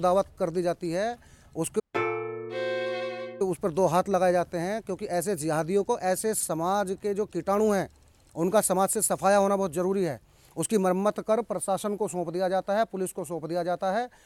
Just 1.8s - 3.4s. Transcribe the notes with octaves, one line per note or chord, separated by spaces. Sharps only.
A#2 A4 D5
F#4 C5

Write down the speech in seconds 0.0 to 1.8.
दावत कर दी जाती है। उसके